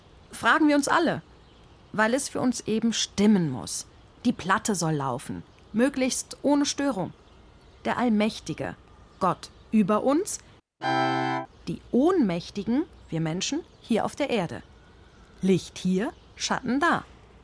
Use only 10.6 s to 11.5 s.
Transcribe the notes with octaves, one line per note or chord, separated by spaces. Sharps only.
C3 E4 F#5 G5 A5 C6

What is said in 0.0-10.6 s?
Fragen wir uns alle weil es für uns eben stimmen muss. Die Platte soll laufen, möglichst ohne Störung. Der Allmächtige, Gott über uns,